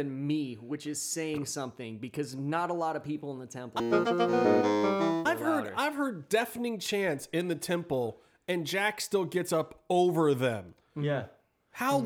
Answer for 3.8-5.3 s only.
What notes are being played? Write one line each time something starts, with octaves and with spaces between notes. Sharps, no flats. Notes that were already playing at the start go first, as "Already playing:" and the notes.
Already playing: A#2
F3 G#3
A#3
F3
A#3
A#2 B3
G#2
G#2
G3
E3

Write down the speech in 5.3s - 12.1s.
I've are heard. I've heard deafening chants in the temple, and Jack still gets up over them. Yeah. How Hmm.